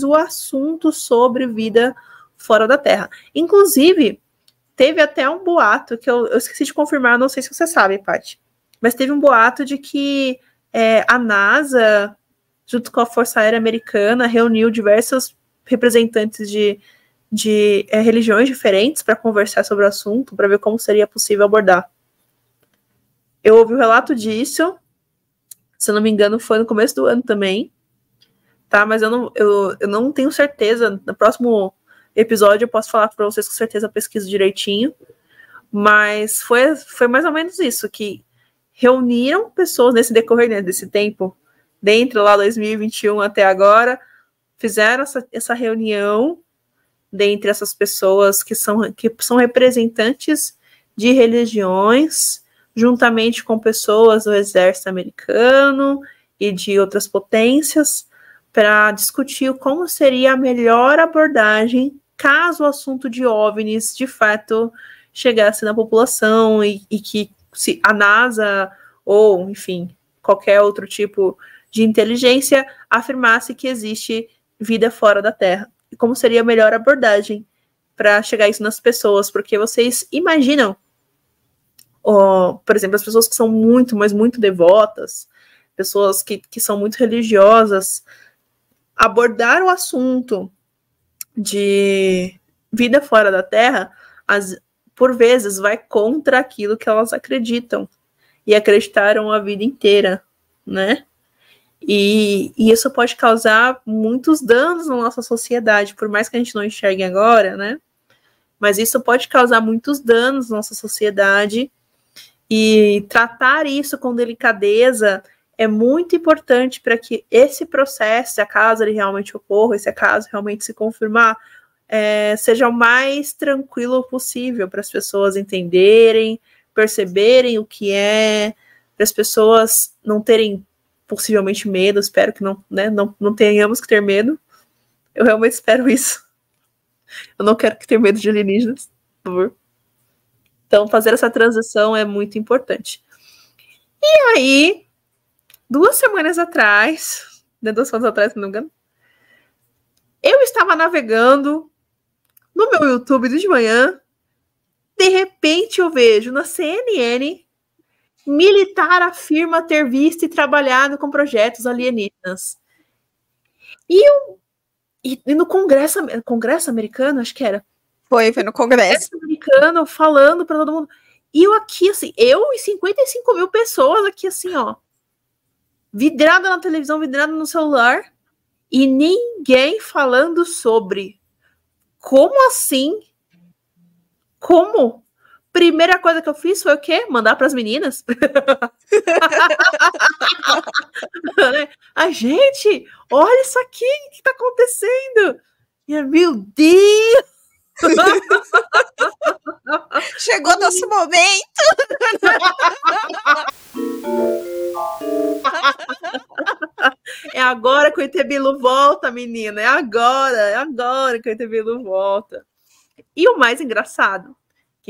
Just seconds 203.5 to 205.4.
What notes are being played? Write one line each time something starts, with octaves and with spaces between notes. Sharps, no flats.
B3 C#4 E4 A4 A#4
A#3 F4 F#4 D5 A5
F4 A4 B4 D5 E5
F4 C5
E5 F5 G#5 A5 C6 D6
D4 D#4 G#4 A4 D#5 E5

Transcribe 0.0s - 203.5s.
o assunto sobre vida fora da Terra. Inclusive, Teve até um boato que eu, eu esqueci de confirmar, não sei se você sabe, Paty. Mas teve um boato de que é, a NASA, junto com a Força Aérea Americana, reuniu diversos representantes de, de é, religiões diferentes para conversar sobre o assunto, para ver como seria possível abordar. Eu ouvi o relato disso, se eu não me engano, foi no começo do ano também, tá? Mas eu não, eu, eu não tenho certeza. No próximo episódio eu posso falar para vocês com certeza, pesquiso direitinho. Mas foi, foi mais ou menos isso, que reuniram pessoas nesse decorrer né, desse tempo, dentro lá 2021 até agora, fizeram essa, essa reunião dentre essas pessoas que são, que são representantes de religiões, juntamente com pessoas do exército americano e de outras potências, para discutir como seria a melhor abordagem caso o assunto de OVNIs de fato chegasse na população e, e que se a NASA ou, enfim, qualquer outro tipo de inteligência afirmasse que existe vida fora da Terra. E como seria a melhor abordagem para chegar isso nas pessoas? Porque vocês imaginam, oh, por exemplo, as pessoas que são muito, mas muito devotas, pessoas que, que são muito religiosas, abordar o assunto de vida fora da Terra, as, por vezes vai contra aquilo que elas acreditam e acreditaram a vida inteira, né? E, e, isso pode causar muitos danos na nossa sociedade, por mais que a gente não enxergue agora, né? Mas isso pode causar muitos danos na nossa sociedade e tratar isso com delicadeza é muito importante para que esse processo, se acaso ele realmente ocorra, se acaso realmente se confirmar, é, seja o mais tranquilo possível para as pessoas entenderem, perceberem o que é, para as pessoas não terem possivelmente medo, espero que não, né, não, não tenhamos que ter medo. Eu realmente espero isso. Eu não quero que ter medo de alienígenas, por favor. Então, fazer essa transição é muito importante. E aí, duas semanas atrás, né, duas semanas atrás, se não me engano. Eu estava navegando no meu YouTube de manhã, de repente eu vejo na CNN militar afirma ter visto e trabalhado com projetos alienígenas. E, eu, e, e no Congresso, Congresso americano, acho que era. Foi, foi no Congresso. Congresso americano, falando para todo mundo. E eu aqui, assim, eu e 55 mil pessoas aqui, assim, ó. Vidrada na televisão, vidrada no celular. E ninguém falando sobre. Como assim? Como? Primeira coisa que eu fiz foi o quê? Mandar para as meninas. A gente, olha isso aqui, o que está acontecendo? Meu Deus! Chegou nosso momento.